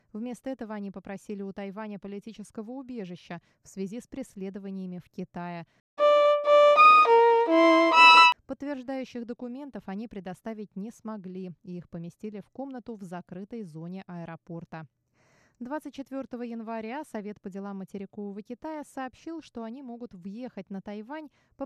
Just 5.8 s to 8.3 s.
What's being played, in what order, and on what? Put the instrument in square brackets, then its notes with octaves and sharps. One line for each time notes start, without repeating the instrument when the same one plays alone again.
[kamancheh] D5
D5
D#6
A#4
E4 C6
B5 E6